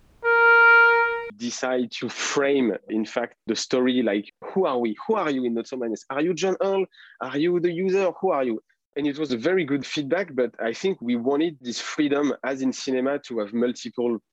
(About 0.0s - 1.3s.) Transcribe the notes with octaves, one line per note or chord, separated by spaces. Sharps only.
A#4